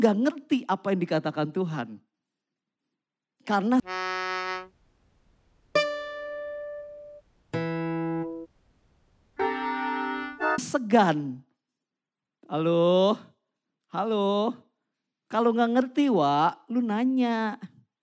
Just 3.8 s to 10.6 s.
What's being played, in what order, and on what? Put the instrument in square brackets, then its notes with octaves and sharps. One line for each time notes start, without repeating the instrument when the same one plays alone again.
[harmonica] F#3
[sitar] D5
[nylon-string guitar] E3
[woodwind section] C4 D4 [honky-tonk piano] G4 A4 [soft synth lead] A#5
[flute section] D#4 A4 F#6 [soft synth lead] F#4 [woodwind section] F5 A5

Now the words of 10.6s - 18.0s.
segan. Halo, halo. Kalau gak ngerti Wak, lu nanya.